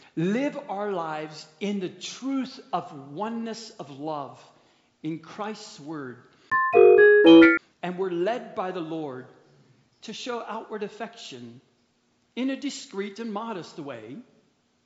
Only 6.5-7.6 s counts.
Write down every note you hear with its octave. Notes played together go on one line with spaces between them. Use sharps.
C6 A6
F#4 G#4 A#4 F5 D#7
G#4 G#6
E4 B4 C#5 G#5 D#7 G7
F6 A6 B6 C#7 D7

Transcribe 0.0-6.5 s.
live our lives in the truth of oneness of love in Christ's word,